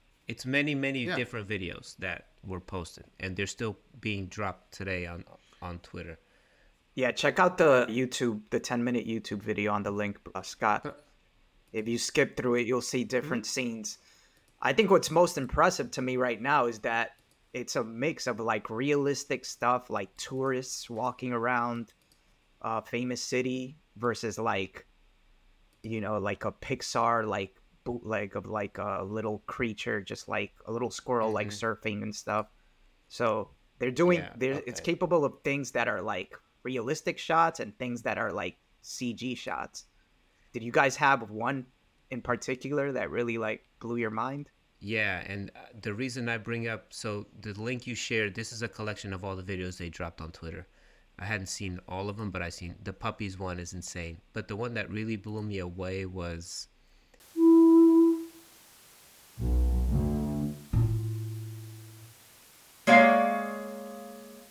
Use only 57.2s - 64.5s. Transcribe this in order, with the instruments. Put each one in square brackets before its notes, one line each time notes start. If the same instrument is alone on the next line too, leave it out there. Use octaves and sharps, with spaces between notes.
[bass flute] E4
[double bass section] B1
D2
[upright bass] A2 F4
[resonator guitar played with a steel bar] G#3 A#3 C#5 D5 F5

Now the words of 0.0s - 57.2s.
It's many, many Yeah. different videos that were posted, and they're still being dropped today on on Twitter. Yeah, check out the YouTube, the 10 minute YouTube video on the link, uh, Scott. Uh, if you skip through it, you'll see different mm-hmm. scenes. I think what's most impressive to me right now is that it's a mix of like realistic stuff, like tourists walking around a famous city, versus like, you know, like a Pixar like bootleg of like a little creature, just like a little squirrel, like surfing and stuff. So they're doing, Yeah, they're, it's capable of things that are like realistic shots and things that are like CG shots. Did you guys have one in particular that really like blew your mind? Yeah, and uh, the reason I bring up so the link you shared, this is a collection of all the videos they dropped on Twitter. I hadn't seen all of them, but I seen the puppies one is insane. But the one that really blew me away was